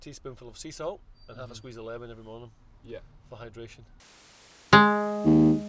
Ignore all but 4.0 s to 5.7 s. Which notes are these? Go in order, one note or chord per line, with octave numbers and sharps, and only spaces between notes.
G#3
D#2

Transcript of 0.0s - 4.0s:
teaspoonful of sea salt, and half a Mhm. squeeze of lemon every morning yeah, for hydration.